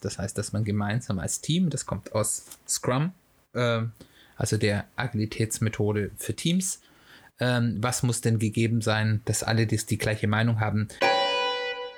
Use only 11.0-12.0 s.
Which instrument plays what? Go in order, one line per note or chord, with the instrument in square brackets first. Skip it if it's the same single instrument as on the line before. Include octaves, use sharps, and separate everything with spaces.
[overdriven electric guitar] B4 [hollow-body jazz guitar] C#5 G5 A#5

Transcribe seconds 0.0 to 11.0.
Das heißt, dass man gemeinsam als Team, das kommt aus Scrum, äh, also der Agilitätsmethode für Teams, ähm, was muss denn gegeben sein, dass alle die, die gleiche Meinung haben.